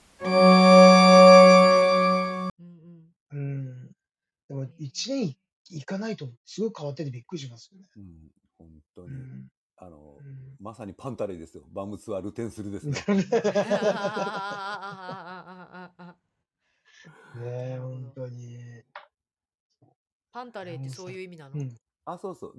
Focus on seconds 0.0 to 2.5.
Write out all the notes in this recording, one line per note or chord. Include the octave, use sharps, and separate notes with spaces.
F#3 C#5 D6